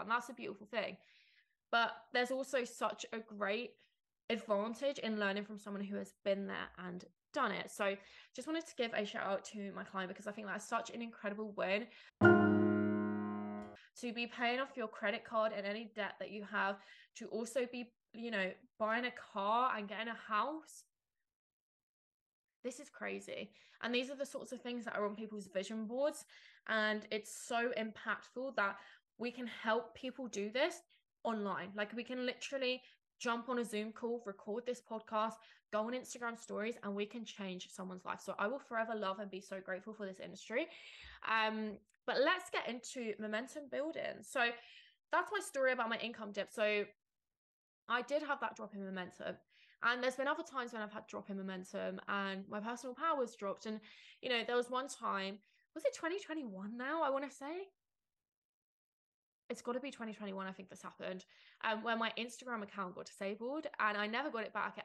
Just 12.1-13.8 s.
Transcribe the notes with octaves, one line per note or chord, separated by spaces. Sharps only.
G#2 F4 F6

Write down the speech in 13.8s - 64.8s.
to be paying off your credit card and any debt that you have, to also be, you know, buying a car and getting a house. This is crazy. And these are the sorts of things that are on people's vision boards. And it's so impactful that we can help people do this online. Like we can literally jump on a Zoom call, record this podcast, go on Instagram stories, and we can change someone's life. So I will forever love and be so grateful for this industry. Um, but let's get into momentum building. So that's my story about my income dip. So I did have that drop in momentum. And there's been other times when I've had drop in momentum and my personal power was dropped. And, you know, there was one time, was it 2021 now? I want to say it's got to be 2021 i think this happened um when my instagram account got disabled and i never got it back.